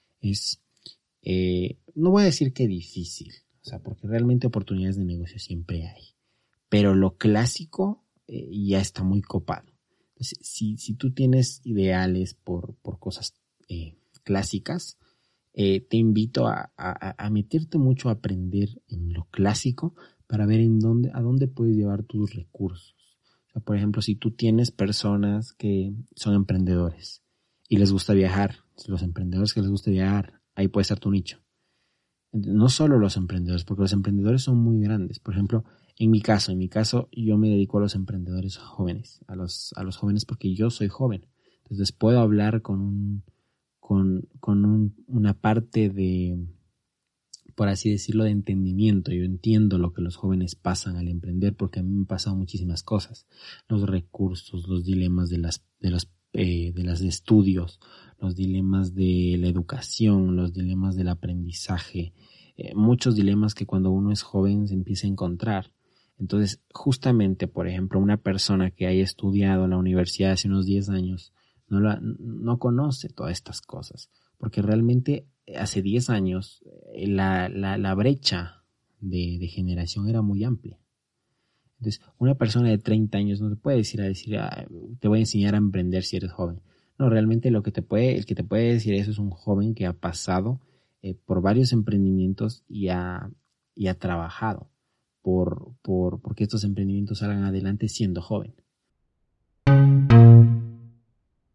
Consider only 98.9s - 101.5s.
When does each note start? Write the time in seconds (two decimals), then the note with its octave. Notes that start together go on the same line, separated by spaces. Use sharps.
99.67 C#3
100.10 A#2